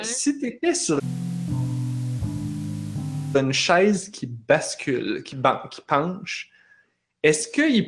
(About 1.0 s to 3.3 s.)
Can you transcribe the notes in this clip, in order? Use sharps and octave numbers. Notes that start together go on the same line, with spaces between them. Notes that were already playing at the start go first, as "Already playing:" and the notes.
Already playing: C3 F3 B3 D4
B2 G3 D4
G#2 D#3 G3 D4
D3 G3 C4